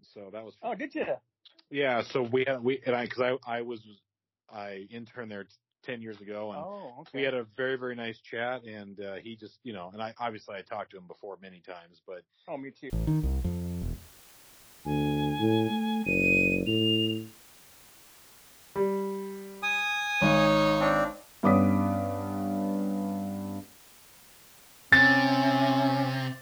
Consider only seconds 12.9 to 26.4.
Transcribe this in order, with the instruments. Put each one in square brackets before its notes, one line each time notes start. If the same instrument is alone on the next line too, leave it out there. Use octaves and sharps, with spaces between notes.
[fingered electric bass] A1
D#3
C2
F2
E1
[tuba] D2 [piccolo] G#5
[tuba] A2
A3
[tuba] F#1 [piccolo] D#7
[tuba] A2 [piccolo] F7
[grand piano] G3
[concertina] G#5 D#6
[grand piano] G#1 [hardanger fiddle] D#4 C#5
[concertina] C4 D4
[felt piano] G2 B3 C#4 D6 D#6 B6
[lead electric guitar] C3 [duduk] C#4 [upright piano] A6